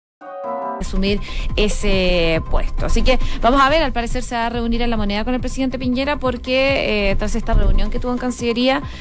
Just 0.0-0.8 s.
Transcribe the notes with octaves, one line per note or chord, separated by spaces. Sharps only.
C#5 D#5 F#5 G5
C3 A#3 E4 E5
G3 A5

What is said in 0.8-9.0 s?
asumir ese puesto. Así que vamos a ver, al parecer se va a reunir en la moneda con el presidente Piñera porque eh, tras esta reunión que tuvo en Cancillería,